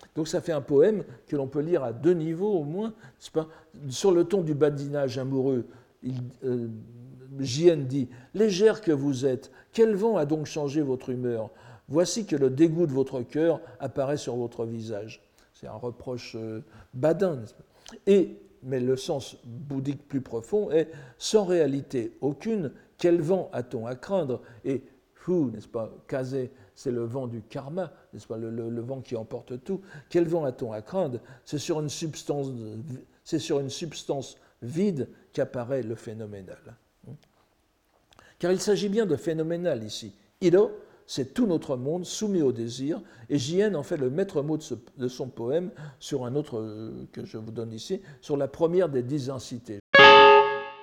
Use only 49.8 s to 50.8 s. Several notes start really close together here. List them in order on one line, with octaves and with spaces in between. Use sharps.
C#5 G#4 A5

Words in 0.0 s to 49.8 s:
Donc ça fait un poème que l'on peut lire à deux niveaux au moins, pas? Sur le ton du badinage amoureux, il, euh, Dit Légère que vous êtes, quel vent a donc changé votre humeur? Voici que le dégoût de votre cœur apparaît sur votre visage. C'est un reproche euh, badin. Et, mais le sens bouddhique plus profond est sans réalité aucune, quel vent a-t-on à craindre? Et hu, n'est-ce pas, kazé, c'est le vent du karma, n'est-ce pas, le, vent qui emporte tout. Quel vent a-t-on à craindre? C'est sur une c'est sur une substance vide qu'apparaît le phénoménal. Car il s'agit bien de phénoménal ici. Ido, c'est tout notre monde soumis au désir, et Jien en fait le maître mot de, son poème sur un autre euh, que je vous donne ici, sur la première des dix incités.